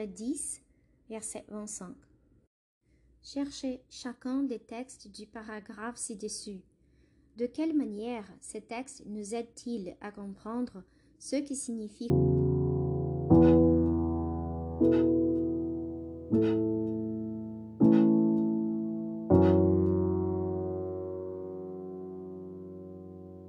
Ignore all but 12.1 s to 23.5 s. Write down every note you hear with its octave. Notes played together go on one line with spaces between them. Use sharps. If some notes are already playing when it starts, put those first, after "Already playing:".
Already playing: E2 C#3 F#3
E2 E3 B3
B2 B3 E4 A4
A2 A3 E4 A4
E3 A3 C#4 E4 A4
F#2 E3 C#4 E4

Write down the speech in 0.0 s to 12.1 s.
10, verset 25. Cherchez chacun des textes du paragraphe ci-dessus. De quelle manière ces textes nous aident-ils à comprendre ce qui signifie